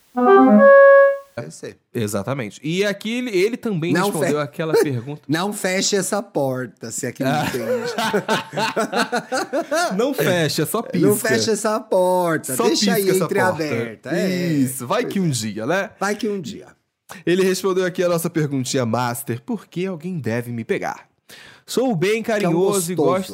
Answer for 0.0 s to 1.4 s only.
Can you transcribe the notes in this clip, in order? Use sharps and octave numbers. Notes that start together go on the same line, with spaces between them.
B3
G4
C4
G#3
C#5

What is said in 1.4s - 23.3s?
acontecer. Exatamente. E aqui ele, ele também Não respondeu fe- aquela pergunta. Não feche essa porta, se é que não entende. Não fecha, só pisca. Não feche essa porta, Só deixa aí entreaberta. É. Isso, vai que um dia, né? Vai que um dia. Ele respondeu aqui a nossa perguntinha master: por que alguém deve me pegar? Sou bem carinhoso e gostoso.